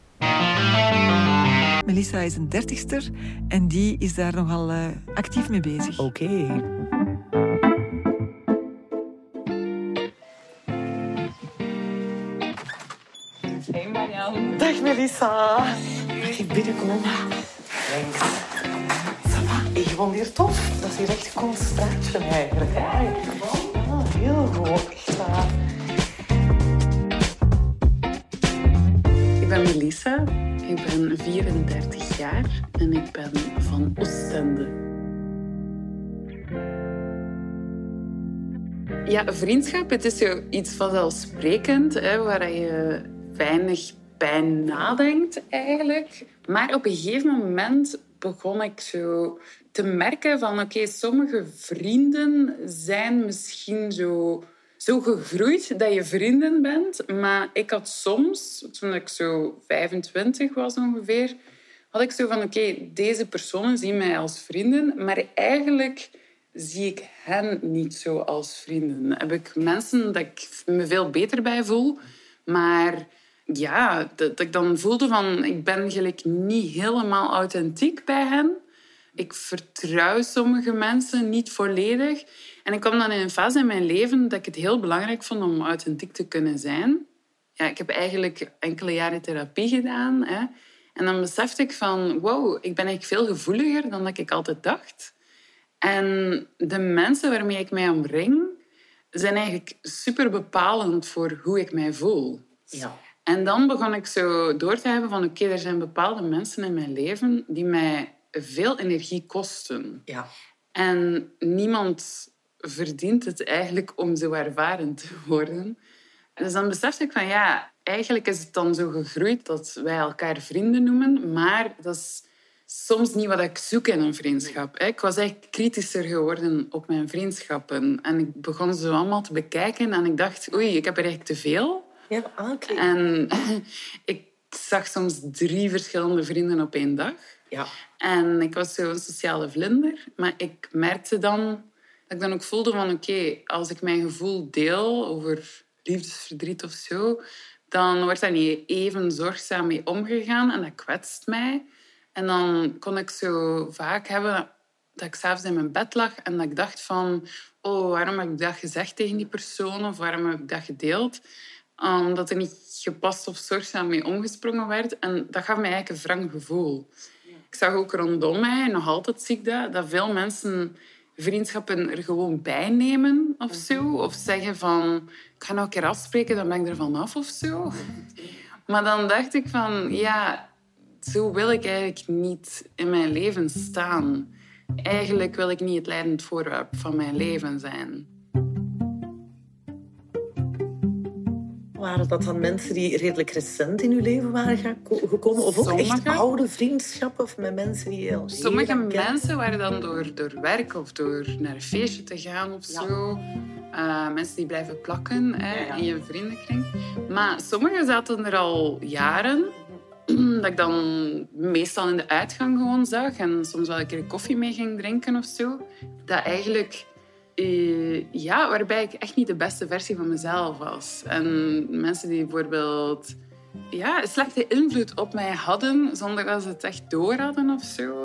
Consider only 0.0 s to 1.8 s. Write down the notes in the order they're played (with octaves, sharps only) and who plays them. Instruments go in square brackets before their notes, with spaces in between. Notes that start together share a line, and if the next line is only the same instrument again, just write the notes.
[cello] A#2 [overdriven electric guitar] D#3
[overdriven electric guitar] F3
[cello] A2 [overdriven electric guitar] G3
[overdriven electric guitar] A3
[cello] G2 [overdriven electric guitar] A3
[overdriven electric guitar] F3
D3
C3
D#3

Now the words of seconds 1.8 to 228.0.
Melissa is een dertigster en die is daar nogal uh, actief mee bezig. Oké. Okay. Dag Melissa. Binnenkomen? Thanks. Ça Ik vond hier tof. Dat is hier echt een concentraatje eigenlijk. Ja, ah, heel goed. Ik ben Melissa. Ik ben 34 jaar en ik ben van Oostende. Ja, vriendschap, het is zo iets vanzelfsprekend, hè, waar je weinig bij nadenkt eigenlijk. Maar op een gegeven moment begon ik zo te merken van oké, sommige vrienden zijn misschien zo, zo gegroeid dat je vrienden bent. Maar ik had soms, toen ik zo 25 was ongeveer, had ik zo van oké, deze personen zien mij als vrienden, maar eigenlijk zie ik hen niet zo als vrienden. Heb ik mensen dat ik me veel beter bij voel, maar ja, dat, ik dan voelde van ik ben gelijk niet helemaal authentiek bij hen. Ik vertrouw sommige mensen niet volledig. En ik kwam dan in een fase in mijn leven dat ik het heel belangrijk vond om authentiek te kunnen zijn. Ja, ik heb eigenlijk enkele jaren therapie gedaan. Hè. En dan besefte ik van, wow, ik ben eigenlijk veel gevoeliger dan dat ik altijd dacht. En de mensen waarmee ik mij omring, zijn eigenlijk super bepalend voor hoe ik mij voel. Ja. En dan begon ik zo door te hebben van oké, er zijn bepaalde mensen in mijn leven die mij veel energie kosten. Ja. En niemand verdient het eigenlijk om zo ervaren te worden. Dus dan besefte ik van ja, eigenlijk is het dan zo gegroeid dat wij elkaar vrienden noemen, maar dat is soms niet wat ik zoek in een vriendschap. Ik was eigenlijk kritischer geworden op mijn vriendschappen. En ik begon ze allemaal te bekijken en ik dacht, oei, ik heb er eigenlijk te veel. Ja, oké. En ik zag soms drie verschillende vrienden op één dag. Ja. En ik was zo'n sociale vlinder. Maar ik merkte dan dat ik dan ook voelde van... Oké, als ik mijn gevoel deel over liefdesverdriet of zo... dan wordt daar niet even zorgzaam mee omgegaan. En dat kwetst mij. En dan kon ik zo vaak hebben dat ik s'avonds in mijn bed lag en dat ik dacht van... Oh, waarom heb ik dat gezegd tegen die persoon? Of waarom heb ik dat gedeeld? Omdat er niet gepast of zorgzaam mee omgesprongen werd. En dat gaf mij eigenlijk een wrang gevoel. Ik zag ook rondom mij, nog altijd zie ik dat, dat veel mensen vriendschappen er gewoon bij nemen of zo. Of zeggen van, ik ga nou een keer afspreken, dan ben ik er vanaf of zo. Maar dan dacht ik van, ja, zo wil ik eigenlijk niet in mijn leven staan. Eigenlijk wil ik niet het leidend voorwerp van mijn leven zijn. Waren dat dan mensen die redelijk recent in uw leven waren gekomen? Of ook Sommige, echt oude vriendschappen of met mensen die heel Sommige mensen waren dan door, door werk of door naar een feestje te gaan of zo. Uh, mensen die blijven plakken hè, in je vriendenkring. Maar sommigen zaten er al jaren. dat ik dan meestal in de uitgang gewoon zag en soms wel een keer koffie mee ging drinken of zo. Dat eigenlijk, eh, ja, waarbij ik echt niet de beste versie van mezelf was. En mensen die bijvoorbeeld ja, slechte invloed op mij hadden, zonder dat ze het echt door hadden of zo.